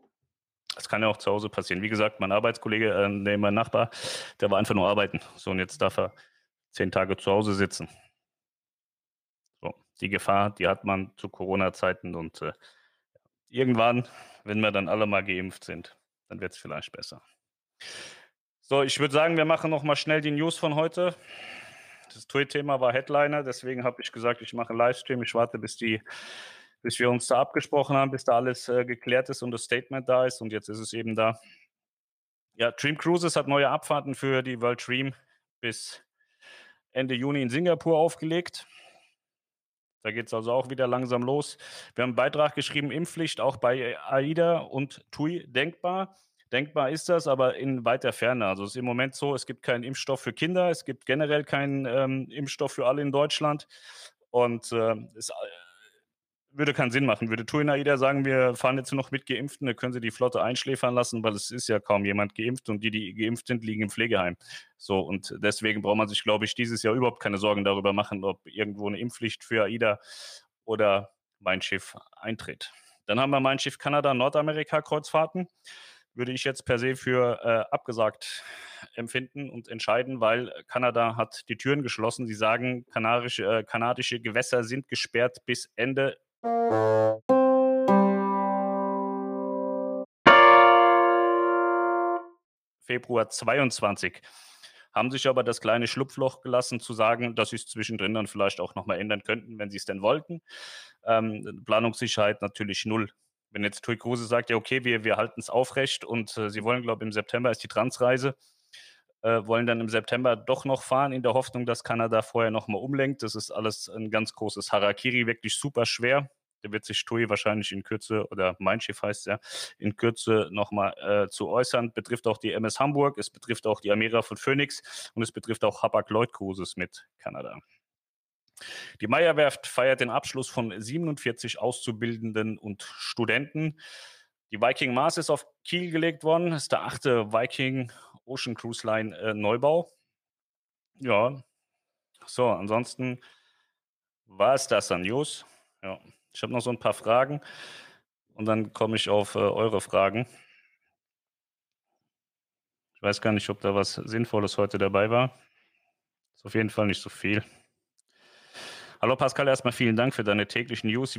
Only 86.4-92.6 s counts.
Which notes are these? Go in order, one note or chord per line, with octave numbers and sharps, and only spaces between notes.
A#3
A2
C4
G3
F4 A#4 C#5 D5 F5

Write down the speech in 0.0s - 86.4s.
das kann ja auch zu Hause passieren. Wie gesagt, mein Arbeitskollege, äh, nee, mein Nachbar, der war einfach nur arbeiten. So, und jetzt darf er zehn Tage zu Hause sitzen. So, die Gefahr, die hat man zu Corona-Zeiten und äh, irgendwann, wenn wir dann alle mal geimpft sind, dann wird es vielleicht besser. So, ich würde sagen, wir machen noch mal schnell die News von heute. Das TUI-Thema war Headliner, deswegen habe ich gesagt, ich mache einen Livestream. Ich warte, bis die, bis wir uns da abgesprochen haben, bis da alles äh, geklärt ist und das Statement da ist. Und jetzt ist es eben da. Ja, Dream Cruises hat neue Abfahrten für die World Dream bis Ende Juni in Singapur aufgelegt. Da geht es also auch wieder langsam los. Wir haben einen Beitrag geschrieben, Impfpflicht auch bei AIDA und TUI denkbar. Denkbar ist das, aber in weiter Ferne. Also es ist im Moment so, es gibt keinen Impfstoff für Kinder, es gibt generell keinen ähm, Impfstoff für alle in Deutschland. Und äh, es würde keinen Sinn machen. Würde Tuinaida sagen, wir fahren jetzt noch mit Geimpften, dann können sie die Flotte einschläfern lassen, weil es ist ja kaum jemand geimpft und die, die geimpft sind, liegen im Pflegeheim. So, und deswegen braucht man sich, glaube ich, dieses Jahr überhaupt keine Sorgen darüber machen, ob irgendwo eine Impfpflicht für AIDA oder mein Schiff eintritt. Dann haben wir mein Schiff Kanada, Nordamerika Kreuzfahrten würde ich jetzt per se für äh, abgesagt empfinden und entscheiden, weil Kanada hat die Türen geschlossen. Sie sagen, kanarische, äh, kanadische Gewässer sind gesperrt bis Ende